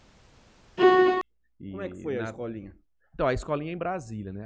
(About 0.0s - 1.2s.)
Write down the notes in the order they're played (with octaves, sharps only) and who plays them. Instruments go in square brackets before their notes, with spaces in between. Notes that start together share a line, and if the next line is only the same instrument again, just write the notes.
[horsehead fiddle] F#4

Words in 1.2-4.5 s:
E Como é que foi a na- escolinha? então, a escolinha é em Brasília, né?